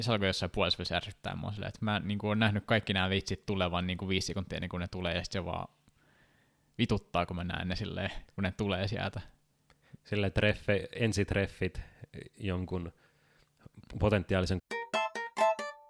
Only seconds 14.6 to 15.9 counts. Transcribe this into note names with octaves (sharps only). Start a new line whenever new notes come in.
A#4
E5 A5 C6
A#4
E5 A5 C6
D5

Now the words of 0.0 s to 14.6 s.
se alkoi jossain puolessa ärsyttää mua silleen, että mä niin kuin, olen nähnyt kaikki nämä vitsit tulevan niin kuin viisi sekuntia ennen kuin ne tulee, ja sitten se vaan vituttaa, kun mä näen ne silleen, kun ne tulee sieltä. Silleen treffe, ensitreffit jonkun potentiaalisen